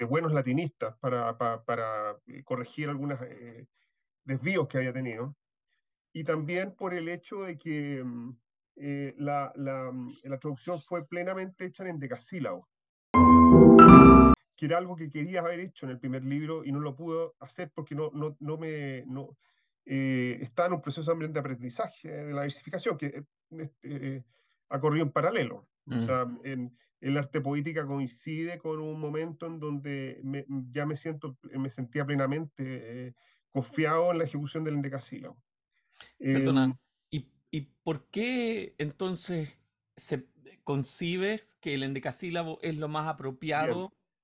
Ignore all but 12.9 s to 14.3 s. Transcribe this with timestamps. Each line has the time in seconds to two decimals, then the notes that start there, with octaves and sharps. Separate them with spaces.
13.14 E2 C6
13.52 E3 G3 A#3
13.79 E6
13.88 C2 D6